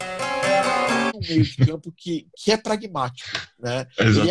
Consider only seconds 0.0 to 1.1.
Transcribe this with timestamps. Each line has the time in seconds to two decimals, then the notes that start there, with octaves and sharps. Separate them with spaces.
0.01 F#3
0.19 C4 C#4
0.43 F#3 G3 C4 G5
0.63 B3 C#4 F#4 C5
0.87 A3 A#3 C#4 G4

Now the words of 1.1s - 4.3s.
um meio de campo que, que é pragmático, né? Exatamente. Ele